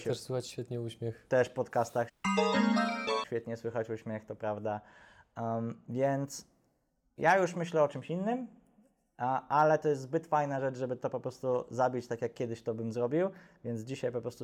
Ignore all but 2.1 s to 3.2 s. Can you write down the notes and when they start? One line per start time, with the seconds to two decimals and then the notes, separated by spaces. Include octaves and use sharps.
2.24 G3 B5 C#6 D#6 C7 F7
2.37 A4 A#4 D#5 G#5 A#5
2.53 G#3 A#3 C4 C#5 A#5
2.76 D#5 F5 D#6 E6 G6
2.89 D7
3.07 A4 C#5 B5 C#6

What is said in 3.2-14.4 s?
świetnie słychać uśmiech, to prawda. Um, więc ja już myślę o czymś innym, ale to jest zbyt fajna rzecz, żeby to po prostu zabić tak, jak kiedyś to bym zrobił, więc dzisiaj po prostu